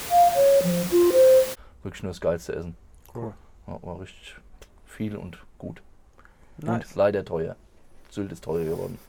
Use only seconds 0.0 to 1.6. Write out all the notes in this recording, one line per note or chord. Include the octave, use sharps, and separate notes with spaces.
F5
C#5
F3
F4
C5